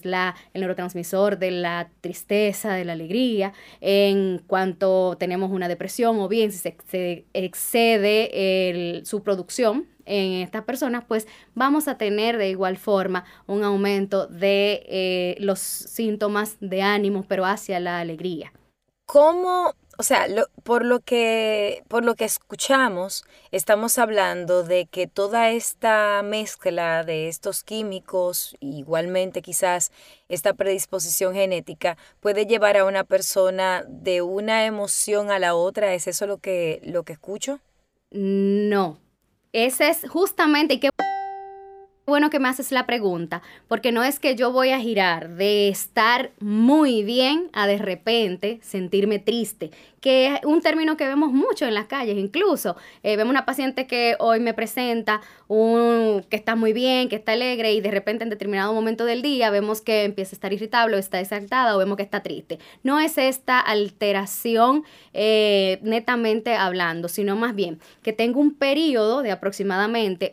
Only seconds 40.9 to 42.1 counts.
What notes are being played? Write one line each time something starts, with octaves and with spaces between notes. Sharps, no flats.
G4